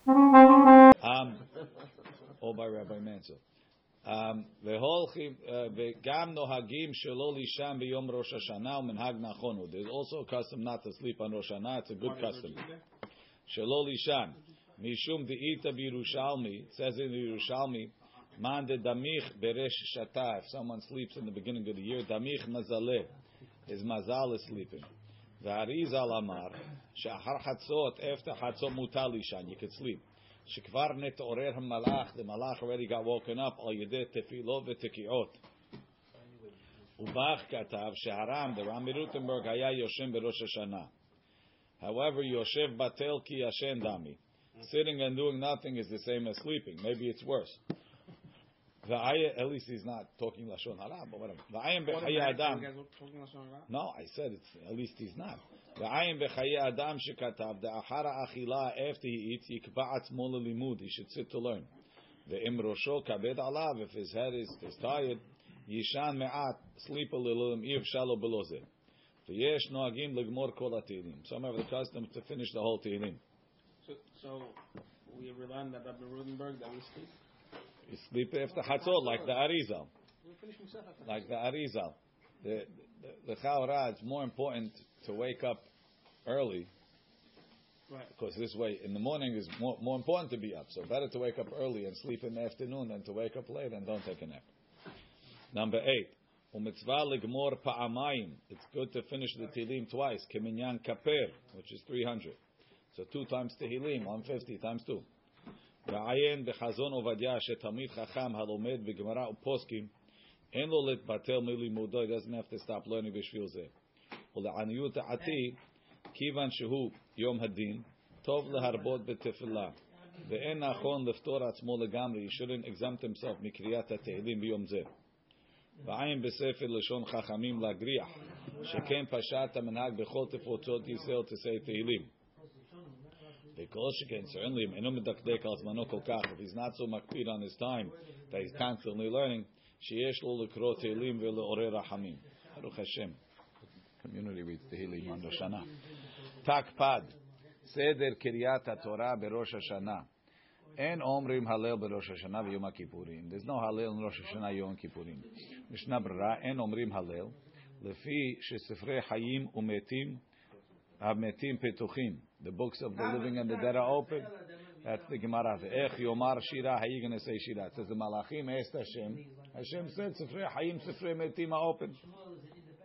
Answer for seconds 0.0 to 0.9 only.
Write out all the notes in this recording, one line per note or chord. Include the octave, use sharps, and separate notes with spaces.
C4
C#4
C4
C#4
C4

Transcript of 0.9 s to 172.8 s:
Um, or by Rabbi Mansell. Um, והולכים, uh, וגם נוהגים שלא לישן ביום ראש השנה ומנהג נכון הוא. There's also a custom not to sleep on Rosh Hashanah. It's a good custom. שלא לישן. משום דאית בירושלמי, it says in Yerushalmi, Man de damich beresh shata. If someone sleeps in the beginning of the year, damich mazale, His mazal is sleeping. V'harizal amar she'achar after chatzot, mutal ishan. You could sleep. Shekvar. The malach already got woken up. Al tefilot. Ubach katav. The Rami Rutenberg haya berosh Hashanah. However, yoshev batel ki yashen dami. Sitting and doing nothing is the same as sleeping. Maybe it's worse. The ayah, at least he's not talking lashon hara, but whatever. The ayah bechayi adam. No, I said it's at least he's not. The ayah bechayi adam shekatav the achara achila after he eats yikba'at mola limud. He should sit to learn. The imrosho kabed alav if his head is, is tired. Yishan me'at sleep a little. If shalo belozer. V'yesh noagim legmor kol ha'tilim. Some have the custom to finish the whole tilim. So, so we rely on that Rabbi Rudenberg that we sleep. You sleep after Chatzot, like the Arizal. We finish Musaf. like the Arizal. The the, the Chaura, it's more important to wake up early Right. because this way in the morning is more, more important to be up. So better to wake up early and sleep in the afternoon than to wake up late and don't take a nap. Number eight. Umitzvah ligmor pa'amayim. It's good to finish the Tehillim twice. Keminyan kaper, which is 300. So two times Tehillim, 150 times two. ועיין בחזון עובדיה שתלמיד חכם הלומד בגמרא ופוסקים אין לו להתבטל מלימודו, he doesn't have to stop learning בשביל זה. ולעניות דעתי, כיוון שהוא יום הדין, טוב להרבות בתפילה. ואין נכון לפטור עצמו לגמרי, he shouldn't exempt himself מקריאת התהילים ביום זה. ועין בספר לשון חכמים להגריח, שכן פשט המנהג בכל תפוצות ישראל תשא תהילים. וכל שכן, certainly, אם אינו מדקדק על זמנו כל כך, if he's not so מקפיד on his time, that he's constantly learning, שיש לו לקרוא תהילים ולעורר רחמים. ברוך השם. community reads תהילים on ראש השנה. תקפד, סדר קריאת התורה בראש השנה. אין אומרים הלל בראש השנה ויום הכיפורים. There's no הלל in ראש השנה יום הכיפורים. משנה ברירה, אין אומרים הלל, לפי שספרי חיים ומתים המתים פתוחים. The books of the living and the dead are open. That's the Gemara. ואיך יאמר שירה, how you going to say שירה? It says the מלאכים asked Hashem. Hashem said, ספרי חיים, ספרי מתים are open.